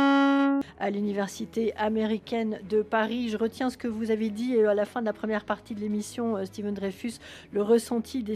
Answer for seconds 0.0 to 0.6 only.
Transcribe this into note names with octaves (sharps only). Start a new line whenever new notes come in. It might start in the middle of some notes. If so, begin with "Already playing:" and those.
Already playing: C#4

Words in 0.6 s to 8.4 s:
à l'Université américaine de Paris. Je retiens ce que vous avez dit à la fin de la première partie de l'émission, euh, Steven Dreyfus, le ressenti des